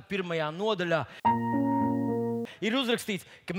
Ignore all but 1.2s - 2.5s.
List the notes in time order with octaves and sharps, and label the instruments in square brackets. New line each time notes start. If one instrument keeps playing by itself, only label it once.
[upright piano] A#2 A#5
C#4
A#2
A#3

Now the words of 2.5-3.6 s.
Ir uzrakstīts, ka